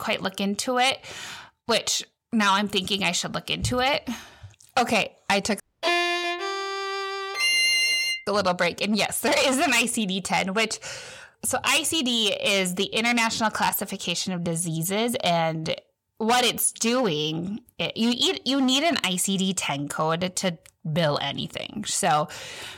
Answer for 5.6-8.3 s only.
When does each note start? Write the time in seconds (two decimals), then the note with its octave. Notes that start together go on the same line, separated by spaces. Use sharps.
5.83 F4
6.40 G4
7.36 C7 F7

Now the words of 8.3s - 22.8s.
a little break. And yes, there is an ICD 10, which so ICD is the International Classification of Diseases and what it's doing, it, you eat, you need an ICD-10 code to bill anything. So